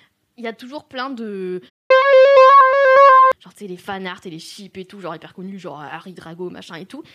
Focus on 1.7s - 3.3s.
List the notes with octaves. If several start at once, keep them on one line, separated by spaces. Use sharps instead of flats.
C5
C#5
C5
C#5
C5
C#5
C5
C#5
C5
C#5
C5